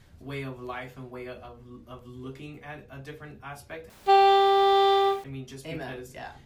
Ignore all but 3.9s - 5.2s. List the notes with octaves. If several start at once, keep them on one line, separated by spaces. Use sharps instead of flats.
G4